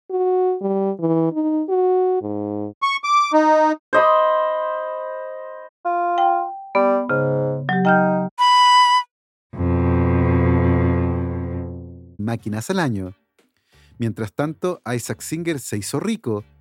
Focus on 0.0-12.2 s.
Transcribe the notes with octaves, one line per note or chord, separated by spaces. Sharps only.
F#4
G3
E3
D#4
F#4
G#2
C#6
D6
D#4
C5 D#5 B5
F4
G5
G3 B3
G#2 C#3
F#3 G4
D#4 G5 F6 G6
B5
F2 B2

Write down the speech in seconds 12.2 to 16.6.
máquinas al año. Mientras tanto, Isaac Singer se hizo rico